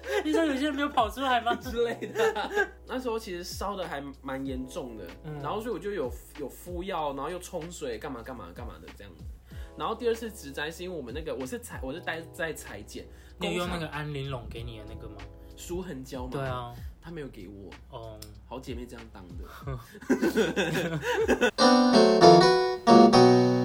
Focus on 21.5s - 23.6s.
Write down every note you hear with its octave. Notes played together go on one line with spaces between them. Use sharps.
B3 C4 D4 C5
F#3 A3 C5
F2 D#3 E3 A4 F5
F#4 B4
C#2 F#3 A#3
B2 F#3 G5 D#6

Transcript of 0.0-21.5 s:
你说有些人没有跑出来吗？之类的。那时候其实烧的还蛮严重的，嗯然后所以我就有有敷药，然后又冲水，干嘛干嘛干嘛的这样子。然后第二次植栽是因为我们那个我是裁我是待在裁剪，你有用那工个安玲珑给你的那个吗？厂舒痕胶嘛，对，啊，他没有给我，哦，好姐妹这样当的。